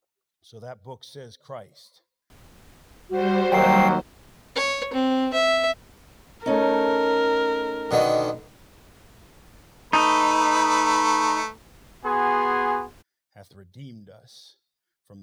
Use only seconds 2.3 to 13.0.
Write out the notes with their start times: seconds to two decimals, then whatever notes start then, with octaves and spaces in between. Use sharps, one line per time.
3.10 G3 F#4 C5
3.52 D#2 F#3 G5 C7
4.55 C#5
4.93 C4
5.33 E5
6.46 A3 C#4 D#4 A#4
7.91 B2 D3 D#3
9.93 A3 D#4 B4
12.05 B3 F#4 G#4 G#5 C6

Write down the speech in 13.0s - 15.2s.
hath redeemed us from